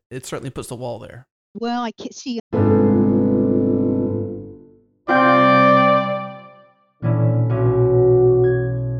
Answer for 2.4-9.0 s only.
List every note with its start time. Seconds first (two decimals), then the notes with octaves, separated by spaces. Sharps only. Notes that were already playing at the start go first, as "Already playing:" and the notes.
2.53 G1 G#2 C3 F4 A4 B4
5.09 C3 G3 C4 F4 D5 G5
7.02 A#2 D3 E3 G3 C#4 E4
7.49 B1 C#4 F#4
8.44 G#6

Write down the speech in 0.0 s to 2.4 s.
It certainly puts the wall there. well, I can't see.